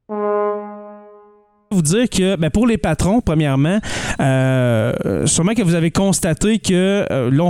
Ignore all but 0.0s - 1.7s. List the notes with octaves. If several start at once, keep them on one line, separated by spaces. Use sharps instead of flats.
G#3